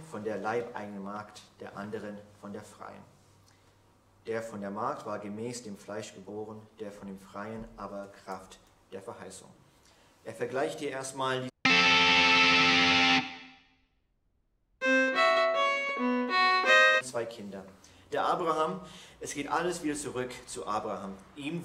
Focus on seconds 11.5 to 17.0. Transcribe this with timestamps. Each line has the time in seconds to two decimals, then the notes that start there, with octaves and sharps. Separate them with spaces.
11.66 C4 A4
14.82 C4 C5
15.14 F#4 E5
15.55 C#5 C#6
15.99 B3
16.30 F#4
16.66 C5 D#5